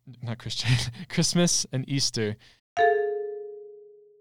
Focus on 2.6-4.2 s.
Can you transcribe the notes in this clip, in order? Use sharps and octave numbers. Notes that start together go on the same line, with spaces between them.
G#4 A4 F5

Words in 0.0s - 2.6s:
not Christian Christmas and Easter